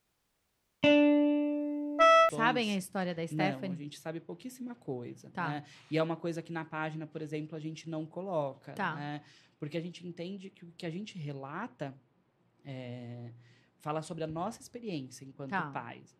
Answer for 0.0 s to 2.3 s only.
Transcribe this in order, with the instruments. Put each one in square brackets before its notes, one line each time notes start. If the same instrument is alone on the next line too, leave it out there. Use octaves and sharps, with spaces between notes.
[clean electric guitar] D4
[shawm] E5